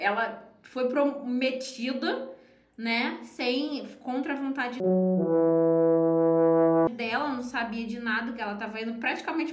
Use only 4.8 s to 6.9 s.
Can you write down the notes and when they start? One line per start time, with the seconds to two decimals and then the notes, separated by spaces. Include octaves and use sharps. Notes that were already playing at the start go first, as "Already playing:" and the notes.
Already playing: F#3
5.17 E3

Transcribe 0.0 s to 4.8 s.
ela foi prometida, né? Sem. contra a vontade